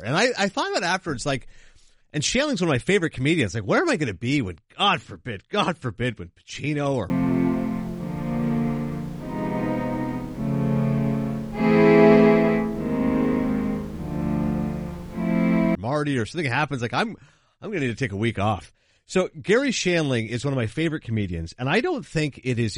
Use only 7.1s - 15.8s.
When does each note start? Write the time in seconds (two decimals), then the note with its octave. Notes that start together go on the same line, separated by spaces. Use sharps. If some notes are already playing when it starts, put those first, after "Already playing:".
Already playing: C3 F3 A3
7.99 D3 F3 A#3
9.18 C3 F3 G#3 B3 D#4
10.37 C#3 F3 A3
11.56 E3 A3 C4 E4 G#4
12.74 D#2 D#3 G#3 C4
13.93 D2 D3 F3
15.12 F3 A3 C4 E4